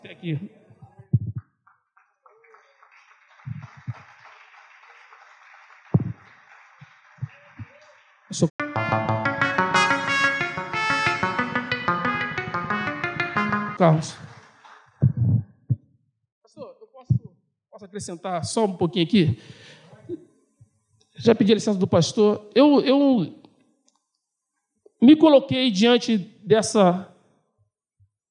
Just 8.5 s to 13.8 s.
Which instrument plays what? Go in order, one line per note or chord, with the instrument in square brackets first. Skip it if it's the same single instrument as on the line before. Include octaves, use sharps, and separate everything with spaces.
[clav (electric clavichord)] D4
[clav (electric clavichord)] A2 [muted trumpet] F4
[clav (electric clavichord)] A2
A2
C#4
[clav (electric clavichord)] C#4 [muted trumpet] F#4
[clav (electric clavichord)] F#3
[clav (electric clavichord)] F#3 [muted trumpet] G#4
[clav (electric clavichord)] C#4
[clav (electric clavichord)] C#4 [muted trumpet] C#5
[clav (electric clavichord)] C#4
F4
F#3
[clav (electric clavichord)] F4 [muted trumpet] A4
[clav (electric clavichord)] C#4
F4
F#3
B3
B3
B4
F3
[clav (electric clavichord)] B3 [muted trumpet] G#4
[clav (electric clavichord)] B4
F#4
F3
[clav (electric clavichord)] G#3 [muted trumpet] F#4
[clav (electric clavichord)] D4
F4
F4
[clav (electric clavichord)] G#3 [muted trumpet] F4
[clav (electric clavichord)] G#3